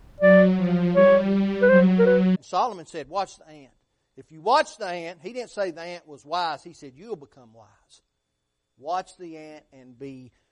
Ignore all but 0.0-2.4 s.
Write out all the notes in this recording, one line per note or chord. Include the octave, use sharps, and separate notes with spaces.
F#3 D5
F3
G3 C#5
B4
F#3 C5
A#4
B4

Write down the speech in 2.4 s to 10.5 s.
And Solomon said, watch the ant. If you watch the ant, he didn't say the ant was wise. He said, you'll become wise. Watch the ant and be